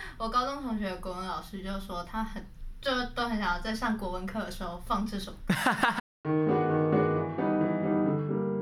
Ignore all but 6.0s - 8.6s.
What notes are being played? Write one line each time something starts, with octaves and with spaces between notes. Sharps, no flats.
D#3
G#3 B3 D4 F#4
D#3
G#3 B3 D4 F#4
E3
G3 B3 D#4
E3
G3 B3 D#4
D3
G3 A#3